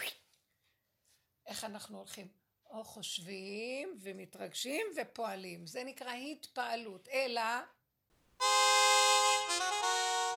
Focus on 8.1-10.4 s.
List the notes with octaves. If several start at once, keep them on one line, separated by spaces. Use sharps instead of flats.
G#4 C5
F4
F#4
G#4
F#4 A#4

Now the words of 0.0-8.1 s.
איך אנחנו הולכים. או חושבים ומתרגשים ופועלים. זה נקרא התפעלות. אלא,